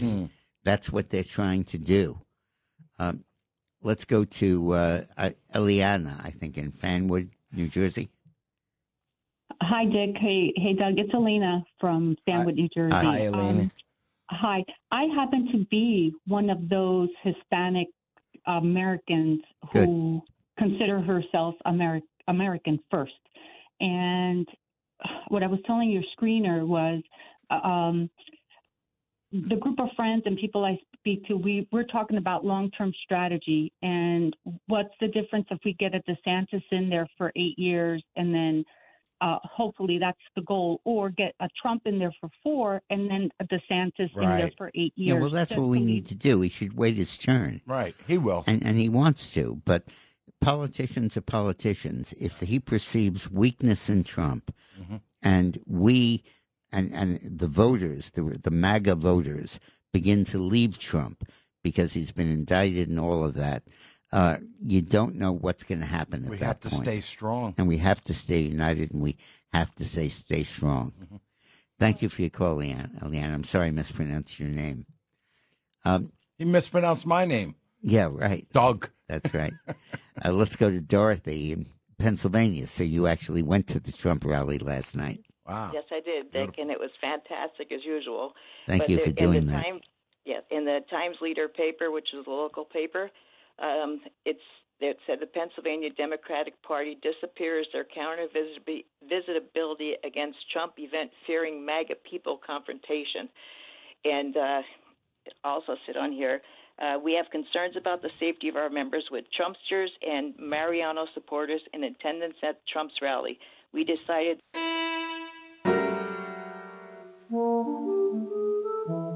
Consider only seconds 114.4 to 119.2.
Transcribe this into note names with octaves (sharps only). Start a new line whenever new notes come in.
E4
F#3 G3 A3 F#4 A#4
A#3
D4
G4
A3
G#4
A4
E3